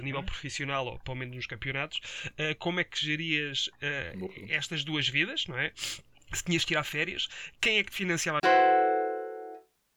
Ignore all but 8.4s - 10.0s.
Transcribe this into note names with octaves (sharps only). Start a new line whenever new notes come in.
E4 F#4 A4 B4 C5